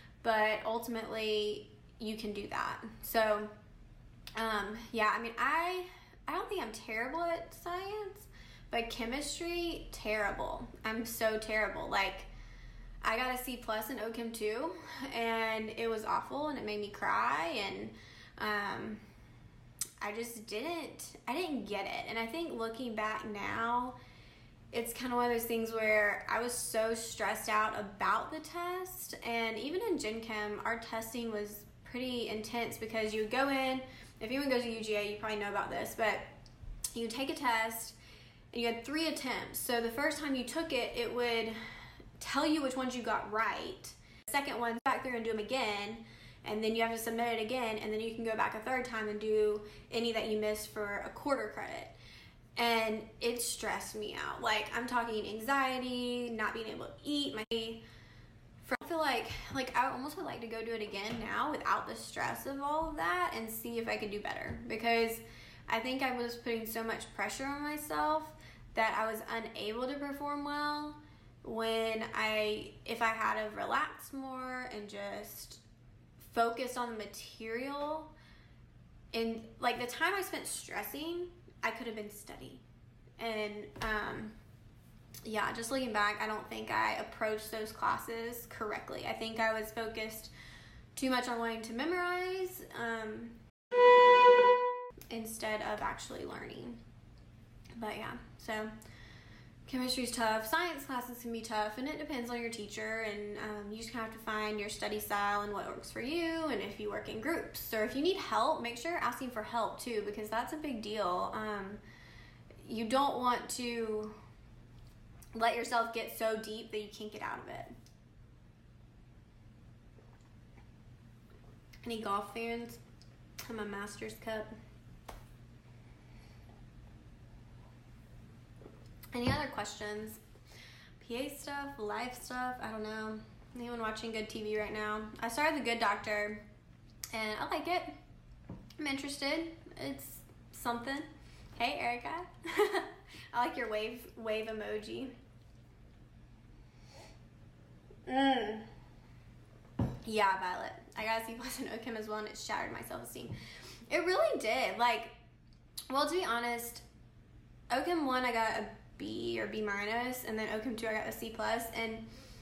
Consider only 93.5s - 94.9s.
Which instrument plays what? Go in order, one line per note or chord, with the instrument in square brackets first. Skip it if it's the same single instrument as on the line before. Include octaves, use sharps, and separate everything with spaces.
[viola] B4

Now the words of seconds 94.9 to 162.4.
instead of actually learning. But yeah, so chemistry's tough. Science classes can be tough, and it depends on your teacher. And um, you just kind of have to find your study style and what works for you. And if you work in groups, or if you need help, make sure you're asking for help too, because that's a big deal. Um, you don't want to let yourself get so deep that you can't get out of it. Any golf fans? I'm a Masters Cup. Any other questions? PA stuff, life stuff, I don't know. Anyone watching good TV right now? I started The Good Doctor and I like it. I'm interested. It's something. Hey Erica. I like your wave wave emoji. Mm. Yeah, Violet. I got C plus in OChem as well, and it shattered my self esteem. It really did. Like, well, to be honest, OChem one I got a B or B minus, and then OChem two I got a C plus, and